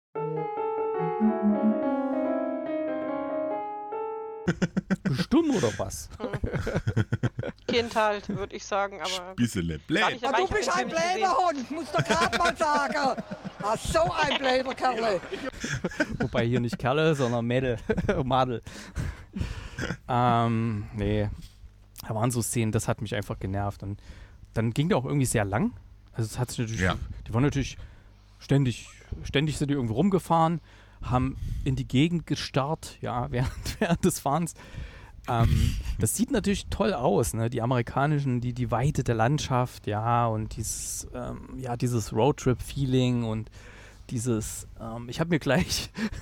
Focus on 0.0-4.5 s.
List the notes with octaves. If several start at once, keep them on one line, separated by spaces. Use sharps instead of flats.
D#3 A4
G#4
A4
A4
F#4
E3 G#4
A3 F#4
E4
G#3
D#4
C#4
A3
D#4
C4 C#4
D#4
E4
D#4
C4
C4
C#4
D#4
G#4
A4